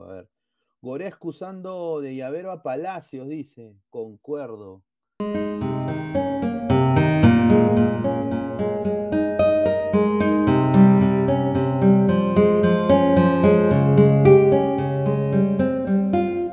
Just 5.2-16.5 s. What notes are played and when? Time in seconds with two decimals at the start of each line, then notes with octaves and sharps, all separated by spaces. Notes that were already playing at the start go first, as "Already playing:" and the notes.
Already playing: G#3
5.34 D#4
5.61 C3
5.88 D#3
6.15 C#4
6.42 A#3
6.70 C3
6.96 D#3
7.23 A#2
7.50 G#3
7.77 A#2
8.04 C#4
8.31 A#2
8.59 G#3
8.85 G#3
9.12 D#4
9.39 D#5
9.66 A#4
9.93 G#3
10.20 D#4
10.47 C3
10.74 G3
11.01 C3
11.28 C#4
11.55 C3
11.81 G3
12.09 F3
12.36 G#3
12.63 F3
12.89 C#4
13.17 F3
13.43 G#3
13.71 C#3
13.97 G#3
14.25 G4
14.52 C#4
14.78 C#3
15.06 G#3
15.32 G3
15.59 C4
15.87 G3
16.13 F4